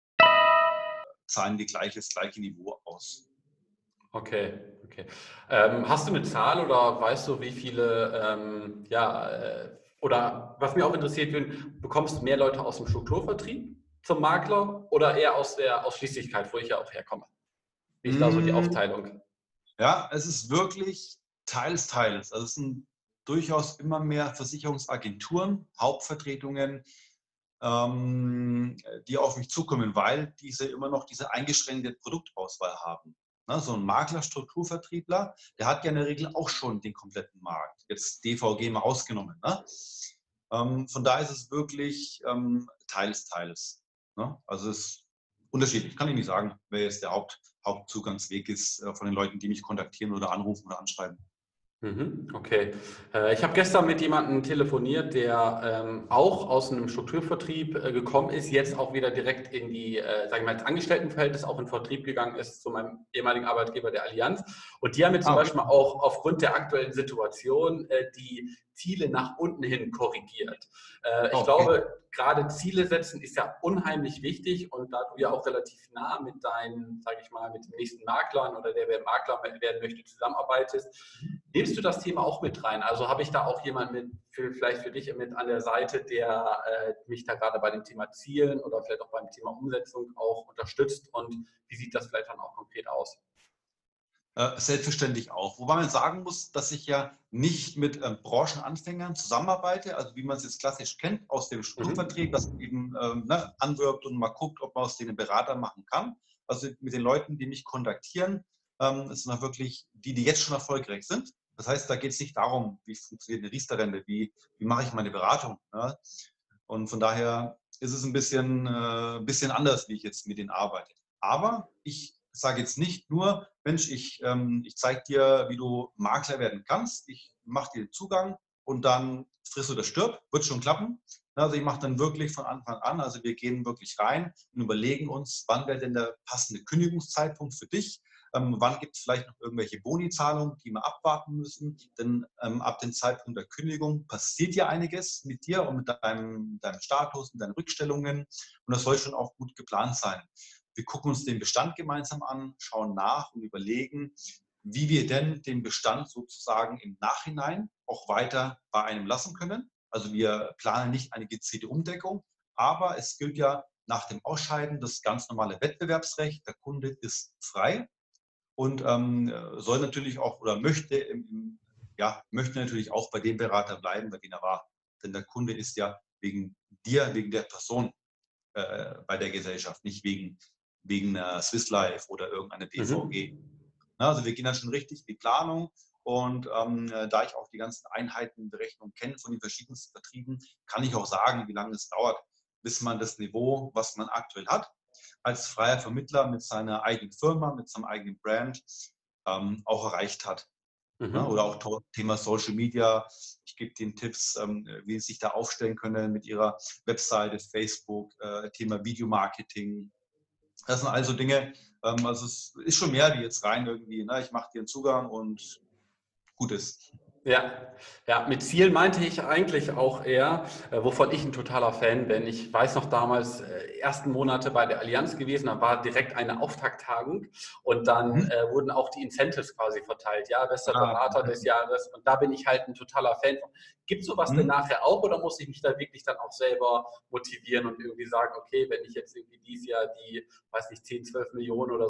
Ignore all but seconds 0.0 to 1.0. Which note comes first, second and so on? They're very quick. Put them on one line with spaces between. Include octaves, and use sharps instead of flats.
E5 B5 D#5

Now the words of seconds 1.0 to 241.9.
zahlen die gleiches, gleiche Niveau aus. Okay, okay. Ähm, hast du eine Zahl oder weißt du, wie viele, ähm, ja, äh, oder was mir auch interessiert wird, bekommst du mehr Leute aus dem Strukturvertrieb zum Makler oder eher aus der Ausschließlichkeit, wo ich ja auch herkomme? Wie ist da so die mm. Aufteilung? Ja, es ist wirklich teils, teils. Also es sind durchaus immer mehr Versicherungsagenturen, Hauptvertretungen, ähm, die auf mich zukommen, weil diese immer noch diese eingeschränkte Produktauswahl haben. Ne, so ein Makler, Strukturvertriebler, der hat ja in der Regel auch schon den kompletten Markt. Jetzt DVG mal ausgenommen. Ne? Ähm, von daher ist es wirklich ähm, teils, teils. Ne? Also es ist unterschiedlich. Kann ich nicht sagen, wer jetzt der Haupt, Hauptzugangsweg ist äh, von den Leuten, die mich kontaktieren oder anrufen oder anschreiben. Mhm, okay. Äh, ich habe gestern mit jemandem telefoniert, der ähm, auch aus einem Strukturvertrieb äh, gekommen ist, jetzt auch wieder direkt in die, äh, sage ich mal, ins Angestelltenverhältnis auch in Vertrieb gegangen ist zu meinem ehemaligen Arbeitgeber der Allianz. Und die haben jetzt zum ah, Beispiel auch aufgrund der aktuellen Situation die Ziele nach unten hin korrigiert. Äh, ich okay. glaube, gerade Ziele setzen ist ja unheimlich wichtig und da du ja auch relativ nah mit deinen, sage ich mal, mit den nächsten Maklern oder der wer Makler werden möchte, zusammenarbeitest, nimmst du das Thema auch mit rein? Also habe ich da auch jemanden mit, für, vielleicht für dich mit an der Seite, der äh, mich da gerade bei dem Thema Zielen oder vielleicht auch beim Thema Umsetzung auch unterstützt und wie sieht das vielleicht dann auch konkret aus? Äh, selbstverständlich auch. Wobei man sagen muss, dass ich ja nicht mit ähm, Branchenanfängern zusammenarbeite, also wie man es jetzt klassisch kennt aus dem Strukturvertrieb, mhm. dass man eben ähm, ne, anwirbt und mal guckt, ob man aus denen Berater machen kann. Also mit den Leuten, die mich kontaktieren, ähm, das sind wirklich die, die jetzt schon erfolgreich sind. Das heißt, da geht es nicht darum, wie funktioniert eine Riester-Rente, wie, wie mache ich meine Beratung. Ne? Und von daher ist es ein bisschen, äh, bisschen anders, wie ich jetzt mit denen arbeite. Aber ich sage jetzt nicht nur, Mensch, ich, ähm, ich zeige dir, wie du Makler werden kannst. Ich mache dir den Zugang und dann frisst oder stirb, wird schon klappen. Also ich mache dann wirklich von Anfang an, also wir gehen wirklich rein und überlegen uns, wann wäre denn der passende Kündigungszeitpunkt für dich? Ähm, wann gibt es vielleicht noch irgendwelche Bonizahlungen, die wir abwarten müssen? Denn ähm, ab dem Zeitpunkt der Kündigung passiert ja einiges mit dir und mit deinem, deinem Status, mit deinen Rückstellungen. Und das soll schon auch gut geplant sein. Wir gucken uns den Bestand gemeinsam an, schauen nach und überlegen, wie wir denn den Bestand sozusagen im Nachhinein auch weiter bei einem lassen können. Also wir planen nicht eine gezielte Umdeckung, aber es gilt ja nach dem Ausscheiden das ganz normale Wettbewerbsrecht. Der Kunde ist frei und ähm, soll natürlich auch oder möchte, im, ja, möchte natürlich auch bei dem Berater bleiben, bei dem er war. Denn der Kunde ist ja wegen dir, wegen der Person äh, bei der Gesellschaft, nicht wegen wegen einer Swiss Life oder irgendeiner BVG. Mhm. Also wir gehen dann schon richtig in die Planung und ähm, da ich auch die ganzen Einheitenberechnungen kenne von den verschiedensten Vertrieben, kann ich auch sagen, wie lange es dauert, bis man das Niveau, was man aktuell hat, als freier Vermittler mit seiner eigenen Firma, mit seinem eigenen Brand ähm, auch erreicht hat. Mhm. Ja, oder auch Thema Social Media. Ich gebe den Tipps, ähm, wie sie sich da aufstellen können mit ihrer Webseite, Facebook, äh, Thema Videomarketing, das sind also Dinge, ähm, also es ist schon mehr wie jetzt rein irgendwie, ne? ich mache dir einen Zugang und gut ist. Ja, ja, mit Ziel meinte ich eigentlich auch eher, äh, wovon ich ein totaler Fan bin. Ich weiß noch damals, äh, ersten Monate bei der Allianz gewesen, da war direkt eine Auftakttagung und dann mhm. äh, wurden auch die Incentives quasi verteilt. Ja, bester ah, Berater okay. des Jahres und da bin ich halt ein totaler Fan von. Gibt sowas mhm. denn nachher auch oder muss ich mich da wirklich dann auch selber motivieren und irgendwie sagen, okay, wenn ich jetzt irgendwie dieses Jahr die, weiß nicht, 10, 12 Millionen oder